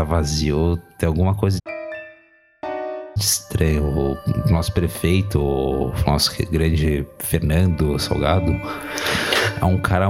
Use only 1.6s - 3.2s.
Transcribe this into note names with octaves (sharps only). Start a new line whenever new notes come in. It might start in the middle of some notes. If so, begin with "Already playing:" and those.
E4 D#5 E5 D7
A6 E7
D4 D#4 F#4 D#5 F#5 A5